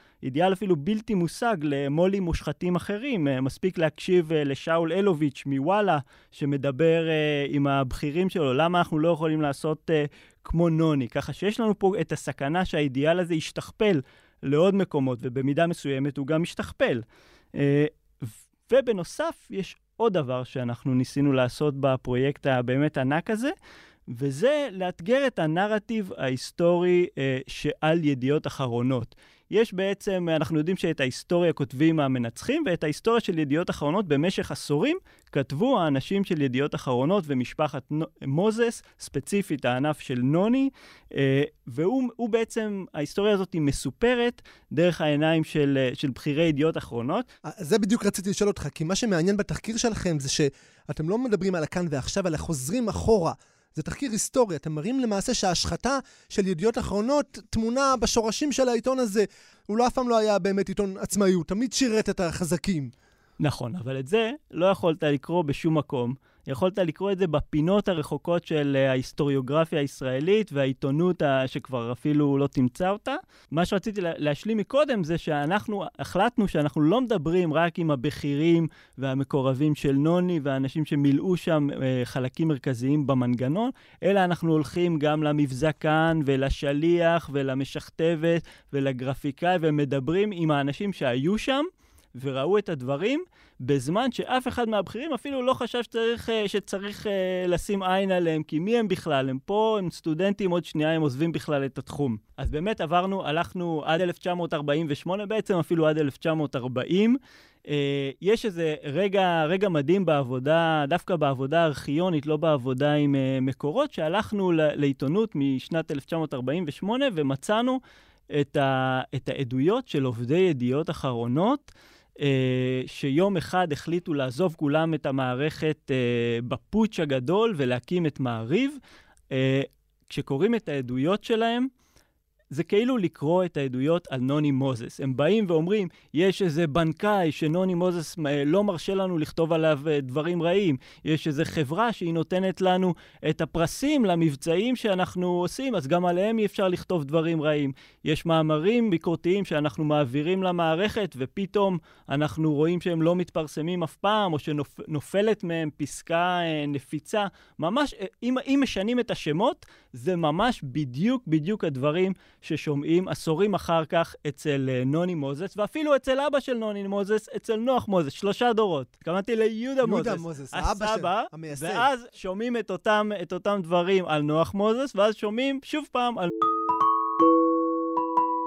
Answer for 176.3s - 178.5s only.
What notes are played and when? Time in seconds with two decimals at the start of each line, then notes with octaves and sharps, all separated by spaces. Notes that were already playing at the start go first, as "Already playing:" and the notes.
Already playing: E4 A4
176.42 D#6
176.69 B5
176.81 C#6
177.19 E4 B4 C#6
177.97 B5
178.17 B5